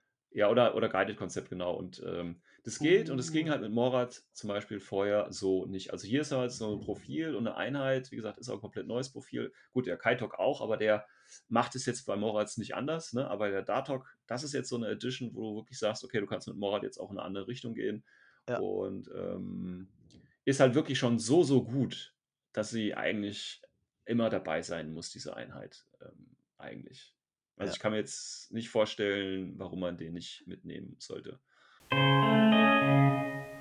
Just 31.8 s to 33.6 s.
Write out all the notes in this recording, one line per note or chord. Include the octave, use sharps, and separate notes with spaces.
C#3 C5
A3
C#4 D#5
C#3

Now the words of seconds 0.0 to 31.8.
Ja, oder, oder Guided-Konzept, genau. Und ähm, das geht und es ging halt mit Morat zum Beispiel vorher so nicht. Also hier ist halt so ein Profil und eine Einheit, wie gesagt, ist auch ein komplett neues Profil. Gut, der Kaitok auch, aber der macht es jetzt bei Morats nicht anders, ne? Aber der Datok, das ist jetzt so eine Edition, wo du wirklich sagst, okay, du kannst mit Morat jetzt auch in eine andere Richtung gehen. Ja. Und ähm, ist halt wirklich schon so, so gut, dass sie eigentlich immer dabei sein muss, diese Einheit. Ähm, eigentlich. Also Ja. ich kann mir jetzt nicht vorstellen, warum man den nicht mitnehmen sollte.